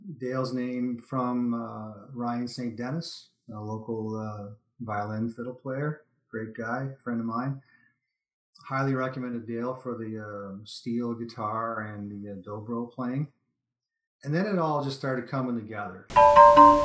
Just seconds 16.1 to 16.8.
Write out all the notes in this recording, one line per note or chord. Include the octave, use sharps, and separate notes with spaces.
D5 A5 B5
D5 A#5 C6
D4 A#5 C6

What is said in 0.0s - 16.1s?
Dale's name from uh, Ryan St. Dennis, a local uh, violin fiddle player, great guy, friend of mine. Highly recommended Dale for the uh, steel guitar and the dobro playing and then it all just started coming together.